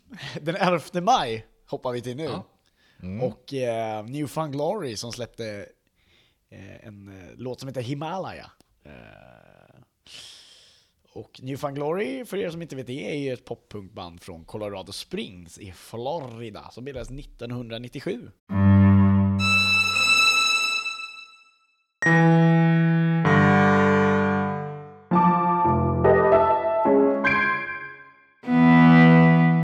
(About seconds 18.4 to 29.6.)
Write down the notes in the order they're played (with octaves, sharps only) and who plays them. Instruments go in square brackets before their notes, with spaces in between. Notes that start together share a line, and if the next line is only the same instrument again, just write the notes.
[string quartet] G2
E6
E6
[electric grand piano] E3 A#6
[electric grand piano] G2 A#6 [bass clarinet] D3
[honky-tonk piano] F3 A5 D6
F1
G4 A4 B4 D#5
E5 A5 E6
G#3 C#4
C6 G6 G#6 C7 D7
[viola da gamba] E3 B3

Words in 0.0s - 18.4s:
den 11 maj hoppar vi till nu. Ja. Och uh, New Fun Glory som släppte eh, en eh, låt som heter Himalaya. Eh, och New Fun Glory, för er som inte vet det, är ju ett poppunkband från Colorado Springs i Florida som bildades 1997.